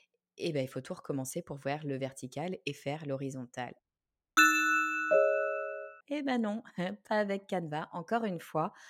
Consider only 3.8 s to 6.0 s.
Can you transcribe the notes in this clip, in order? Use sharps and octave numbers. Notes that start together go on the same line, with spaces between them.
D#4 E6 F#6 A6 E7
G#4 C#5 D#5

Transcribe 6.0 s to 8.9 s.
Eh ben non, pas avec Canva. Encore une fois,